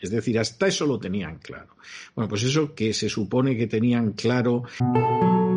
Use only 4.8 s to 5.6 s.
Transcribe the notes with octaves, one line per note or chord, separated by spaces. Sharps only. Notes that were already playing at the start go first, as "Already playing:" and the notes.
Already playing: B2
A4
F#3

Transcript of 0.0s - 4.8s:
Es decir, hasta eso lo tenían claro. Bueno, pues eso que se supone que tenían claro